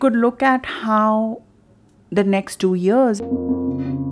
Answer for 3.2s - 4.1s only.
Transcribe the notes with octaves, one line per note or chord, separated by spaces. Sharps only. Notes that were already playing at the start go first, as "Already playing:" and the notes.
Already playing: F2 A#3
F2
F2
C#3
C#3